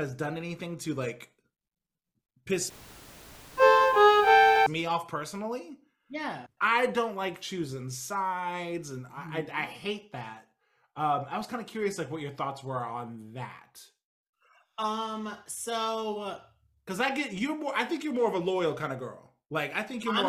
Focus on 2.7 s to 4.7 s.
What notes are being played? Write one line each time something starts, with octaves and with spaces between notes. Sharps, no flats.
A4 C5
G#4
A4 G5